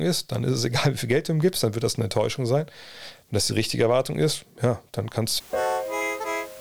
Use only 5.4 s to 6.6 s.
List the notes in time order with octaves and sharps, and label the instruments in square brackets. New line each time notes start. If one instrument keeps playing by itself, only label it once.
[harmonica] F#4 A4 [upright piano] C5 D#5
[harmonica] E4 G#4
A4
E4 G#4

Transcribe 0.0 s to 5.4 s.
ist, dann ist es egal, wie viel Geld du ihm gibst, dann wird das eine Enttäuschung sein. Wenn das die richtige Erwartung ist, ja, dann kannst